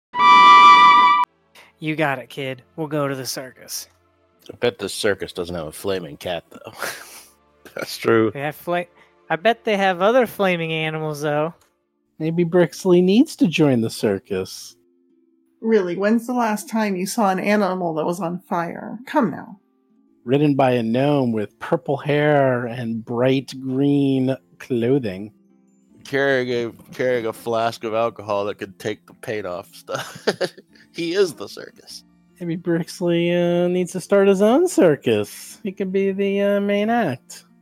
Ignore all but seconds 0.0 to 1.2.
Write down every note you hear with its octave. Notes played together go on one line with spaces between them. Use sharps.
B5 D6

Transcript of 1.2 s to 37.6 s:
You got it, kid. We'll go to the circus. I bet the circus doesn't have a flaming cat, though. That's true. They have fla- I bet they have other flaming animals though. Maybe Brixley needs to join the circus. Really, when's the last time you saw an animal that was on fire? Come now. Ridden by a gnome with purple hair and bright green clothing. Carrying a carrying a flask of alcohol that could take the paint off stuff. he is the circus. Maybe Brixley uh, needs to start his own circus. He could be the uh, main act.